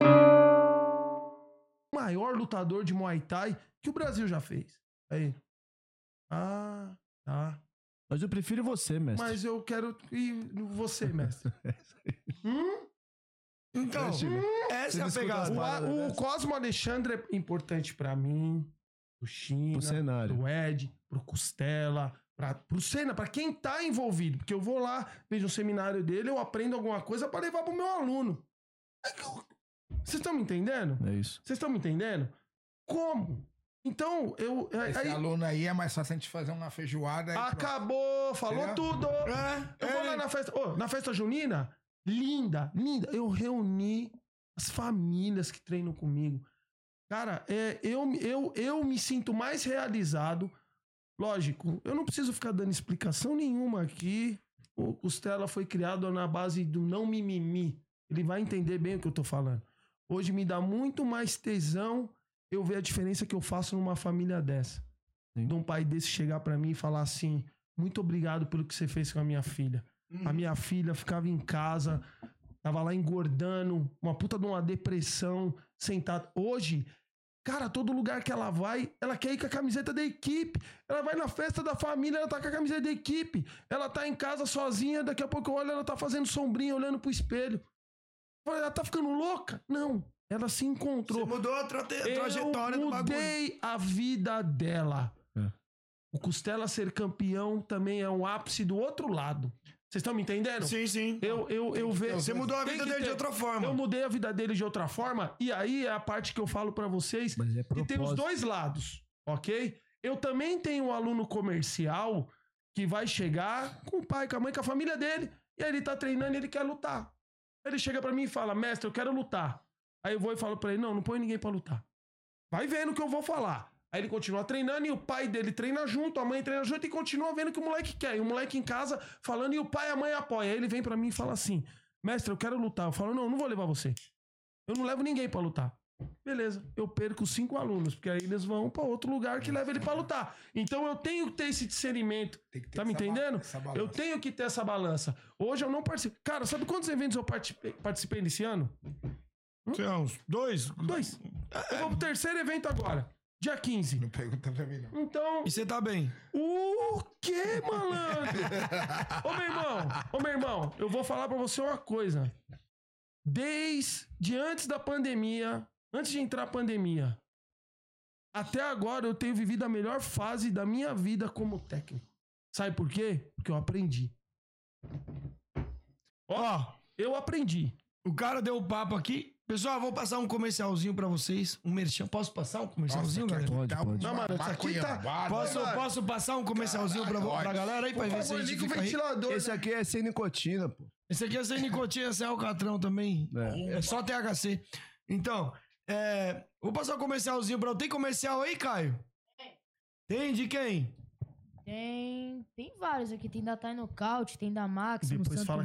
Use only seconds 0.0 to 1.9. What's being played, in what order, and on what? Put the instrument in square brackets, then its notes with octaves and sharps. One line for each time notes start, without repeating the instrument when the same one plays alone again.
[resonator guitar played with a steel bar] C#3 D4